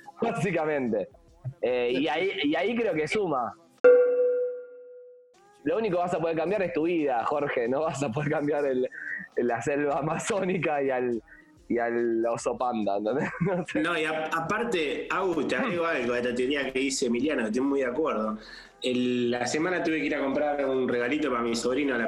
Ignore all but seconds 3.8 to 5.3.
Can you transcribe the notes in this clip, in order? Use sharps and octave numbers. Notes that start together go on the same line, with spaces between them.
B4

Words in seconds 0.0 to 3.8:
Básicamente. Eh, y, ahí, y ahí creo que suma.